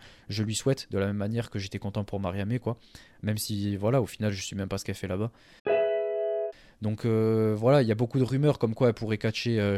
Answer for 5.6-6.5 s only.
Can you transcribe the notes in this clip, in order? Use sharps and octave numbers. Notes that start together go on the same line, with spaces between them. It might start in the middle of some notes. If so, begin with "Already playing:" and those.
G#4 B4 E5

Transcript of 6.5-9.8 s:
donc euh, voilà, il y a beaucoup de rumeurs comme quoi elle pourrait catcher euh,